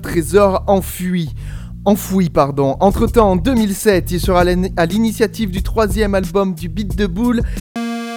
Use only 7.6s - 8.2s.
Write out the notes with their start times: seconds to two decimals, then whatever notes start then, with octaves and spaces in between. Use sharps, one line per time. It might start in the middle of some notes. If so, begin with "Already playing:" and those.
7.76 A#3